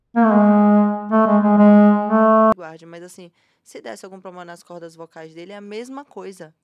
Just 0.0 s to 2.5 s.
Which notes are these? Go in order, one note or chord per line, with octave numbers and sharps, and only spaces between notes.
A#3
A3
G#3
A3
G#3
G#3
G#3
A3